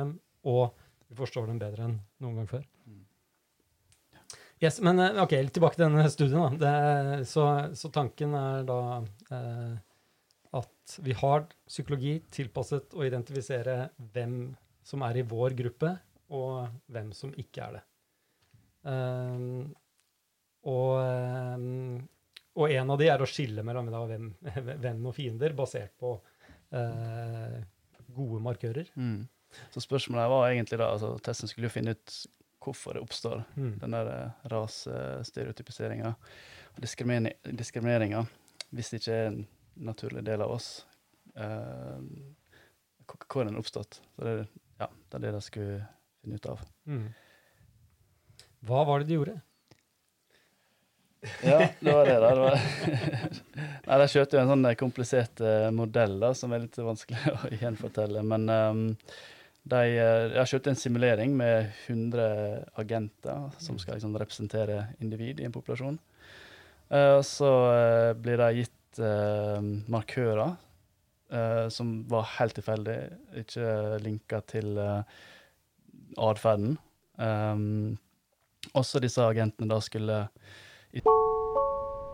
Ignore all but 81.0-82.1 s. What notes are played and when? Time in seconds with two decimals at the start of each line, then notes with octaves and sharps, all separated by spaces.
81.06 A4 F#5 A5 C#6
81.55 C#5 A5 C#6